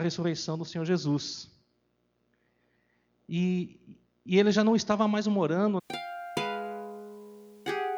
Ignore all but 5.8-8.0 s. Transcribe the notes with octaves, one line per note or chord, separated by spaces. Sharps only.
F5 G5
G#3 B4 F5
G4 G#4 F#5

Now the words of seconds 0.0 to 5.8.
ressurreição do Senhor Jesus. E, e ele já não estava mais morando